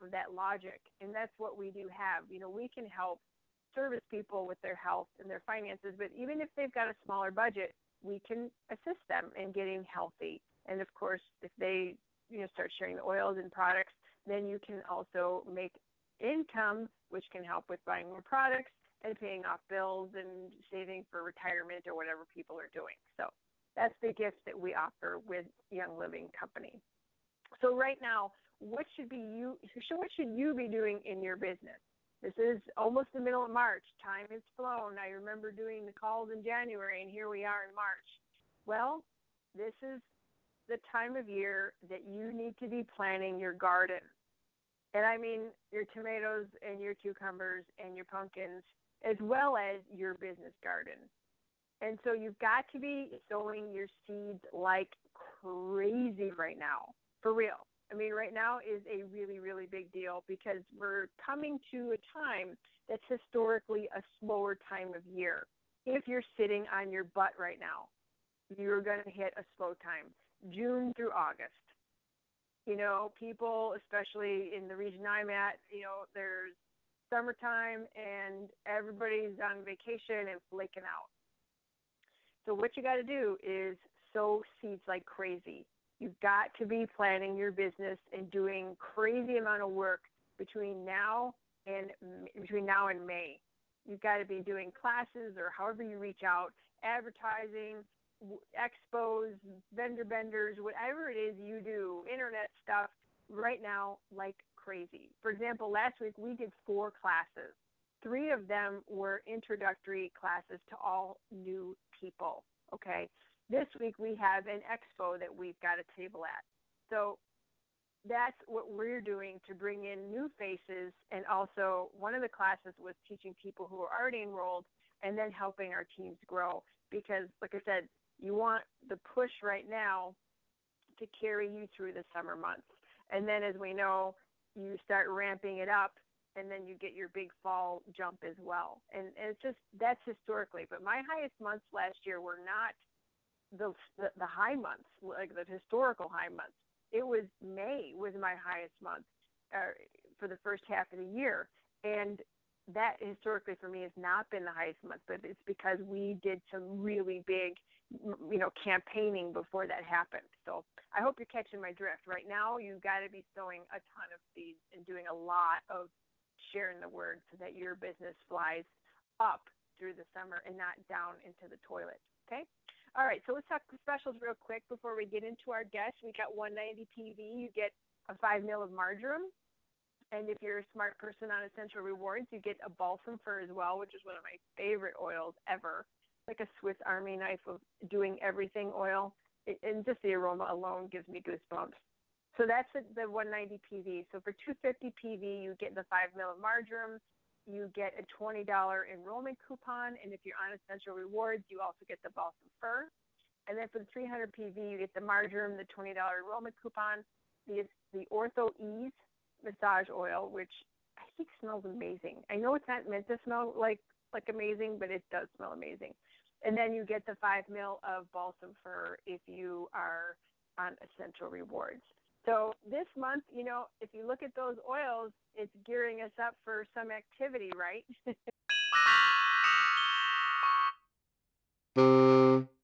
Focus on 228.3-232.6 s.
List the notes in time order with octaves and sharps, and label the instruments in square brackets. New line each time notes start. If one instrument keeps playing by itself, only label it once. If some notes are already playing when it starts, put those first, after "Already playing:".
[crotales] G#6 D#7 E7 F#7
D6 E6 F#6 A#6 D#7
C#6 F6 G6 A6 B6 F7
D#6 A#6 C#7 E7 F7
G7
C#6
[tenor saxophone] C3